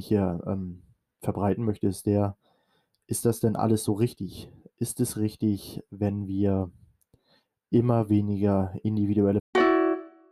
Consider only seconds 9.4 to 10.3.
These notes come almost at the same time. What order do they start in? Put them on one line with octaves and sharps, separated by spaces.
F#4 D5 E4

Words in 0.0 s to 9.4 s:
ich hier ähm, verbreiten möchte, ist der, ist das denn alles so richtig? Ist es richtig, wenn wir immer weniger individuelle